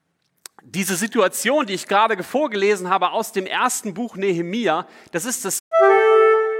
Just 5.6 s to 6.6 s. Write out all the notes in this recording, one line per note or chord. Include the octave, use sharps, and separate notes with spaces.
E5
G4
A4